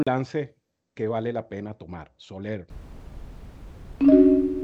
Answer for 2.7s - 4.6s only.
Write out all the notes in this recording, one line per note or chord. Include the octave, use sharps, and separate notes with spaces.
C#4 D4 F#4 D#5